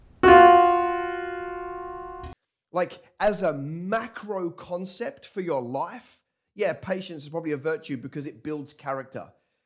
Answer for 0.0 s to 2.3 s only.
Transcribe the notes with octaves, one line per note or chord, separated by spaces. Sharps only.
F4 F#4